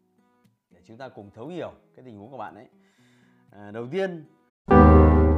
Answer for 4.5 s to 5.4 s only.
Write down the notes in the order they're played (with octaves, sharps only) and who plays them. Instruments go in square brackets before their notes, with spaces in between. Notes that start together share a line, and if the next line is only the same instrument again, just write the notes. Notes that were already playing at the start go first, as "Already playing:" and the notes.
[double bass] D#2 [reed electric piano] G#2 B3 G4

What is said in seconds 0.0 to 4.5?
để chúng ta cùng thấu hiểu cái tình huống của bạn ấy. À, đầu tiên